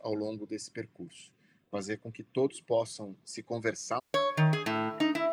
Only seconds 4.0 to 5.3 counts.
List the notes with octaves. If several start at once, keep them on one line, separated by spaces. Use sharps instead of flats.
C#5
D#3
G#4
A2
D#4
E4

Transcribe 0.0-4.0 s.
ao longo desse percurso, fazer com que todos possam se conversar